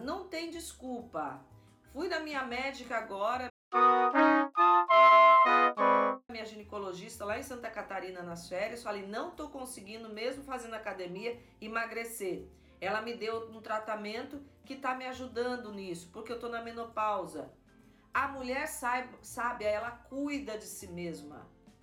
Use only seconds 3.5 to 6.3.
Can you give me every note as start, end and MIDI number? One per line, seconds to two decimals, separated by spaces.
3.74 4.07 59
3.74 4.07 66
3.74 4.07 70
3.74 4.07 87
4.14 4.41 61
4.14 4.41 63
4.57 4.80 65
4.57 4.80 81
4.57 4.80 87
4.90 5.44 76
4.90 5.44 84
5.46 5.67 59
5.46 5.67 65
5.46 5.67 68
5.46 5.67 71
5.46 5.67 75
5.78 6.10 56
5.78 6.10 60
5.78 6.10 71
5.78 6.10 74
5.78 6.10 83
5.78 6.10 85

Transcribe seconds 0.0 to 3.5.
Não tem desculpa. Fui na minha médica agora,